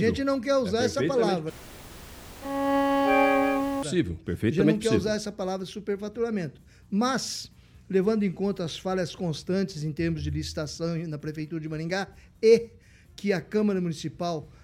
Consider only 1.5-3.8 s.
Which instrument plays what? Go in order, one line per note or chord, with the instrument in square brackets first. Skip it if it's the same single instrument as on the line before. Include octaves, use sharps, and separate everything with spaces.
[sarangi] C#4
[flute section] G#4 D5 G5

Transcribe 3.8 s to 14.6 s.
Possível, a gente perfeitamente não quer possível. usar essa palavra superfaturamento. Mas, levando em conta as falhas constantes em termos de licitação na Prefeitura de Maringá e que a Câmara Municipal